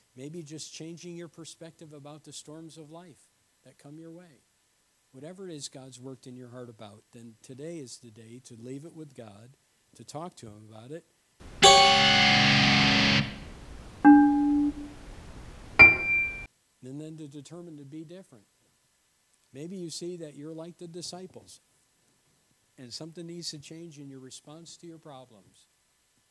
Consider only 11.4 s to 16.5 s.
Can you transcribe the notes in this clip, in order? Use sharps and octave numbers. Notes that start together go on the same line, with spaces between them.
C#2 G4 C#5 F#5
D4
D7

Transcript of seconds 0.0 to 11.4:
maybe just changing your perspective about the storms of life that come your way. Whatever it is God's worked in your heart about, then today is the day to leave it with God, to talk to Him about it,